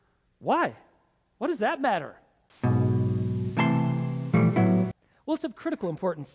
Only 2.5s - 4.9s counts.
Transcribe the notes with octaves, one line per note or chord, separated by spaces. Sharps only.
B1 G#2 B2
C3 E3 A3 A5 A#5 C6
A#2 E3 F3 G3 A3
A2 F#3 B3 E4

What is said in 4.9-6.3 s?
Well, it's of critical importance.